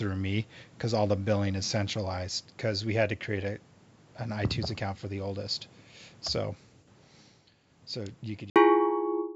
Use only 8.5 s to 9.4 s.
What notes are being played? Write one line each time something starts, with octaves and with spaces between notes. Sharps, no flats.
E4 F4 G#4 G#5 C#6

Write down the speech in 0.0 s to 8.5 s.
through me because all the billing is centralized. Because we had to create a an iTunes account for the oldest, so so you could